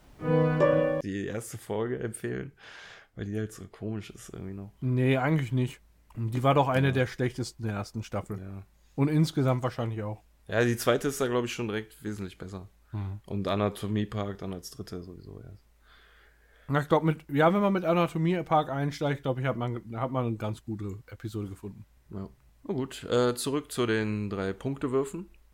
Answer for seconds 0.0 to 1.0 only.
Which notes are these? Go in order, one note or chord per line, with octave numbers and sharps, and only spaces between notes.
D#3 B3 B4
C#5 D5